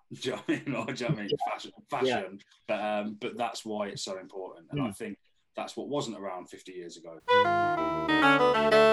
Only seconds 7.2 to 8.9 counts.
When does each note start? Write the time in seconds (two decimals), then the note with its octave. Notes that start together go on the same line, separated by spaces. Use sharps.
7.29 G#2 B4
7.44 D#3 F4
7.60 D#3
7.76 D#2 E4
7.91 D#2
8.07 D3 D#4
8.22 D3 C#4
8.38 D2 B3
8.54 D2 A3
8.70 D3 A3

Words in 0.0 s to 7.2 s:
Do you know what I mean? Do you know I mean? Fashion, fashion. But um, but that's why it's so important, and I Mm. think that's what wasn't around 50 years ago.